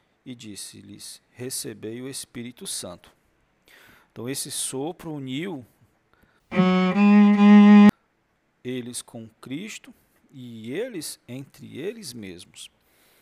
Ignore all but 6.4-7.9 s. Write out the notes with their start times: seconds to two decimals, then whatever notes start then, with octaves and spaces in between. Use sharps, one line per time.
6.52 F#3
6.94 G#3
7.36 G#3